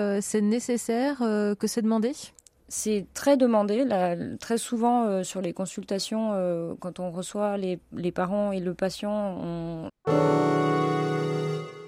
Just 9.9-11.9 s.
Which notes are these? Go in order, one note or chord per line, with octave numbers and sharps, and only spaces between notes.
B2 D#3 E3 F#3 D4 F#4 G#4 A4